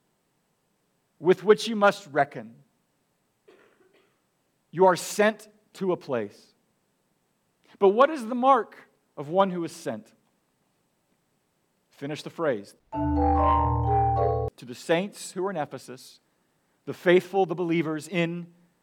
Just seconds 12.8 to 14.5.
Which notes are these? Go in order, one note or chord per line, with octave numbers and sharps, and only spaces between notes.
D#2 C3 D4 E5 A5
B4 E5 G5 G#5
D5 D#5 A#5 C6 C#6
A#2 A5
G#4 G5
G#4 A4 B4 D5 F5 C#6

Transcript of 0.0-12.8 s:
with which you must reckon. You are sent to a place. But what is the mark of one who is sent? Finish the phrase.